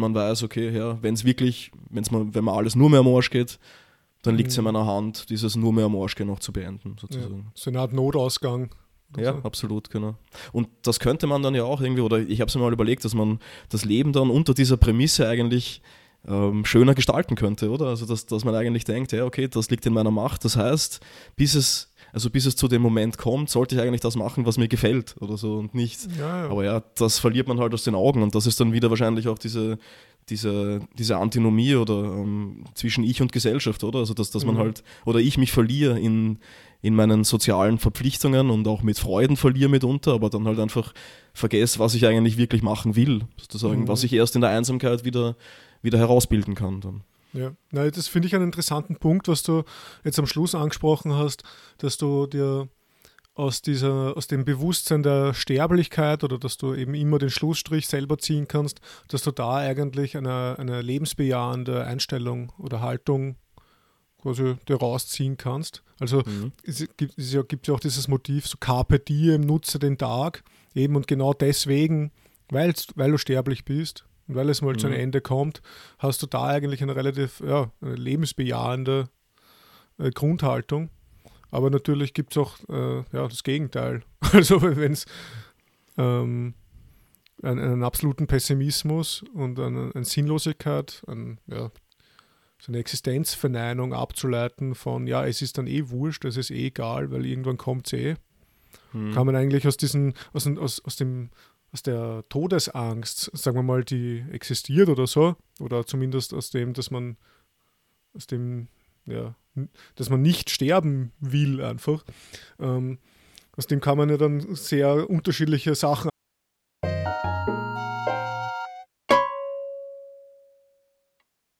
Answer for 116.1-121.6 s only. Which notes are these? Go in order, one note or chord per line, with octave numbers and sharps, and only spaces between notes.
F#2 D#3 C5 D#5
F#5 A#5 F6
F#2 G#5
A#2 G#3
F#5
C5 G5
C#5 B5 C6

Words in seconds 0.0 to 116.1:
man weiß, okay, ja, wenn es wirklich, wenn's mal, wenn man alles nur mehr am Arsch geht, dann liegt es in mhm. meiner Hand, dieses nur mehr am Arsch noch zu beenden, sozusagen. Ja, so eine Art Notausgang. Ja, so. absolut, genau. Und das könnte man dann ja auch irgendwie, oder ich habe es mir mal überlegt, dass man das Leben dann unter dieser Prämisse eigentlich ähm, schöner gestalten könnte, oder? Also, dass, dass man eigentlich denkt, ja, okay, das liegt in meiner Macht. Das heißt, bis es, also bis es zu dem Moment kommt, sollte ich eigentlich das machen, was mir gefällt oder so und nicht. Ja, ja. Aber ja, das verliert man halt aus den Augen und das ist dann wieder wahrscheinlich auch diese, diese, diese Antinomie oder ähm, zwischen ich und Gesellschaft, oder? Also dass, dass man mhm. halt, oder ich mich verliere in, in meinen sozialen Verpflichtungen und auch mit Freuden verliere mitunter, aber dann halt einfach vergesse, was ich eigentlich wirklich machen will, sozusagen, mhm. was ich erst in der Einsamkeit wieder, wieder herausbilden kann dann. Ja, Na, das finde ich einen interessanten Punkt, was du jetzt am Schluss angesprochen hast, dass du dir aus, dieser, aus dem Bewusstsein der Sterblichkeit oder dass du eben immer den Schlussstrich selber ziehen kannst, dass du da eigentlich eine, eine lebensbejahende Einstellung oder Haltung quasi dir rausziehen kannst. Also mhm. es, gibt, es gibt ja auch dieses Motiv, so Carpe Diem, nutze den Tag, eben und genau deswegen, weil du sterblich bist, Und weil es mal zu einem Mhm. Ende kommt, hast du da eigentlich eine relativ ja, eine lebensbejahende äh, Grundhaltung. Aber natürlich gibt es auch äh, ja, das Gegenteil. Also wenn es ähm, einen, einen absoluten Pessimismus und eine, eine Sinnlosigkeit, ein, ja, so eine Existenzverneinung abzuleiten von, ja, es ist dann eh wurscht, es ist eh egal, weil irgendwann kommt es eh, Hm. kann man eigentlich aus diesen, aus, aus, aus dem aus der Todesangst, sagen wir mal, die existiert oder so, oder zumindest aus dem, dass man aus dem, ja, dass man nicht sterben will einfach, ähm, aus dem kann man ja dann sehr unterschiedliche Sachen